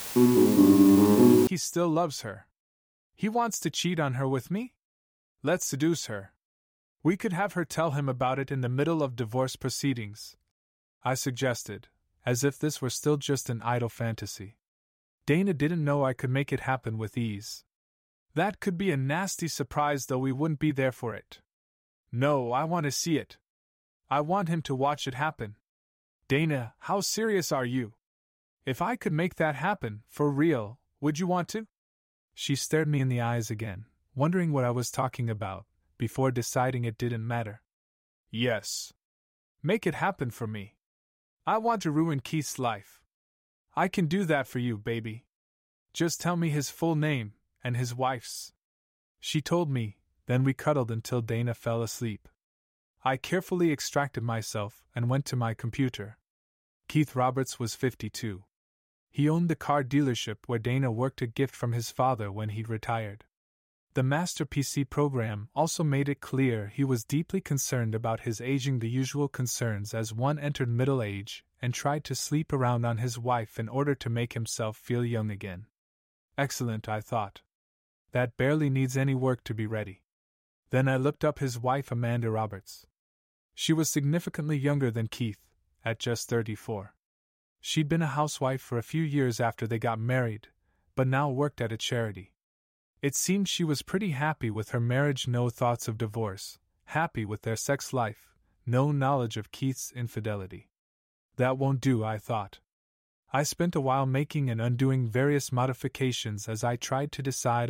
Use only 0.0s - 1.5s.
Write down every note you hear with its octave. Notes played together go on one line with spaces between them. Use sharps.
B2
G#2
G2
G2
G#2
B2